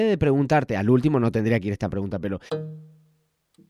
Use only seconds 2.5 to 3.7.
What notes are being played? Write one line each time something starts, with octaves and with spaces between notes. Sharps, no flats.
D#3